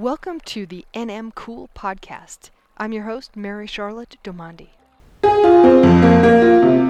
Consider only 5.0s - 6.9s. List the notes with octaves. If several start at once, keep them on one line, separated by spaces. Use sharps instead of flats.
G#4
F4
C4
F2
A#3
A#3
F4
C3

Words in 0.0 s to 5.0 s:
Welcome to the NM Cool podcast. I'm your host, Mary Charlotte Domandi.